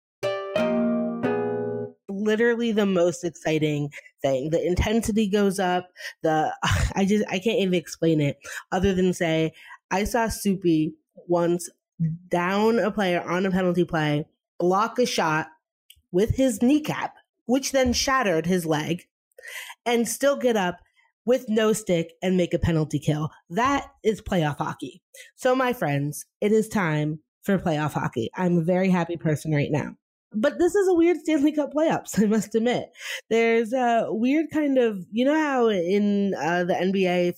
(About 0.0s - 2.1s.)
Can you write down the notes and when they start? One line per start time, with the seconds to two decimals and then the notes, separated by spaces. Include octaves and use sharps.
0.23 G4 D5 E5
0.56 F3 A#3 G4 D#5
1.23 A#2 B3 G#4